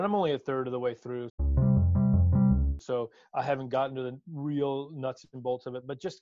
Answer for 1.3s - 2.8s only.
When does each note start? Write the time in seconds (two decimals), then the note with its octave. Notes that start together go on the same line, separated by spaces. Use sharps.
1.39 C#2
1.57 C3 G3
1.77 F2
1.95 C3 G3
2.13 F2
2.32 C3 G3
2.51 C#2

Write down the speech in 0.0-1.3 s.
I'm only a third of the way through,